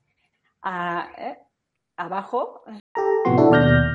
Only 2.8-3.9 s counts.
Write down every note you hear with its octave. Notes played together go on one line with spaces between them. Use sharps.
G4 A4 A#5
A2 C3 F3 B3 F#4 C6
D4 E4 F#4 A4
D#2 B2 D5 F6 G6 A#6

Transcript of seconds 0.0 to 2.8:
A, eh, abajo,